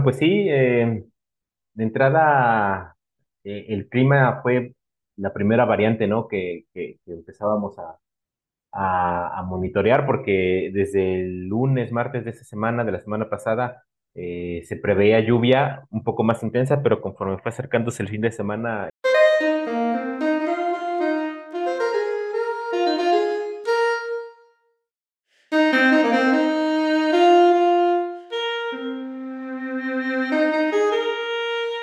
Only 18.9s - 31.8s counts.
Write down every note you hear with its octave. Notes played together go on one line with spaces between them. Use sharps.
C5
D#5
D#4
A#3
C4
D#4
D#4
F4
F4
D#4
F4
C5
A#4
G#4
A#4
F4
D#4
F4
G#4
A#4
D#4
C4
D#4
A#3
C4
D#4
F4
F4
A#4
C4
D#4
D#4
G#4
A#4